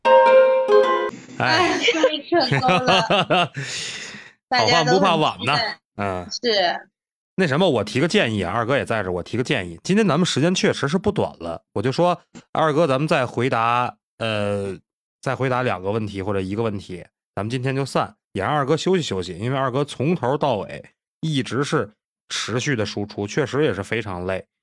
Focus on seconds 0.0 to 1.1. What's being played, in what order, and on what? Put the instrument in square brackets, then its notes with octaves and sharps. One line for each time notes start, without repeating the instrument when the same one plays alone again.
[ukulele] C5 D#5 A#5
A#4 C5
G#4 C5
F4 B4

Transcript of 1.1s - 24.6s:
哎，终于成功了。好饭不怕晚呐，嗯，是。那什么，我提个建议，二哥也在这，我提个建议。今天咱们时间确实是不短了，我就说二哥，咱们再回答，呃，再回答两个问题或者一个问题，咱们今天就散，也让二哥休息休息，因为二哥从头到尾一直是。持续的输出确实也是非常累，